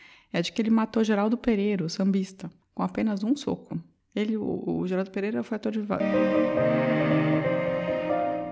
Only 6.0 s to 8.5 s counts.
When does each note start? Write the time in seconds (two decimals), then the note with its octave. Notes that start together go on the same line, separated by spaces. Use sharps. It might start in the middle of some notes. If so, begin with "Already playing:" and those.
Already playing: G3 A#3 D#4 G4 D5 D#5
6.13 C5
6.35 D5
6.57 C3 D#3 A#3 C5 D#5
7.00 D5
7.11 D5
7.33 D5
7.44 F3 C4 D#4 C5
7.66 D5
7.88 C5 D#5
8.09 D5 F5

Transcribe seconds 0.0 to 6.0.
é de que ele matou Geraldo Pereira, o sambista, com apenas um soco. Ele, o, o Geraldo Pereira foi, autor de,